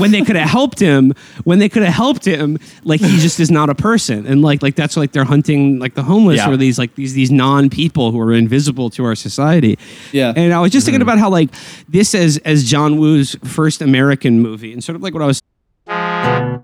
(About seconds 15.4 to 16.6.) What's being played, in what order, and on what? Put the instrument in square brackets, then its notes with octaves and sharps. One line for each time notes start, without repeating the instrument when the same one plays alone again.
[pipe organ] F3 G#3
[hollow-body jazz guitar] D2 B2 B3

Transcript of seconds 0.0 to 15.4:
when they could have helped him when they could have helped him like he just is not a person and like like that's like they're hunting like the homeless Yeah. or these like these these non people who are invisible to our society Yeah. and i was just thinking mm-hmm. about how like this as as john woo's first american movie and sort of like what i was